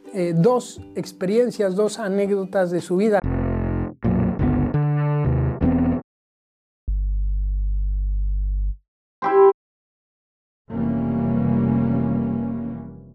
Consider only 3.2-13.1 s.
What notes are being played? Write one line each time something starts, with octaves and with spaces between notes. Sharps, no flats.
F1
B1 F#2 A#2
G1 C#2 C3 B3
D3
D#2 C3
E1 E2 B3 C4
G1
E4 G4 C5
F1 E3 G3 A#3 C#4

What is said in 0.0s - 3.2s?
eh, dos experiencias, dos anécdotas de su vida.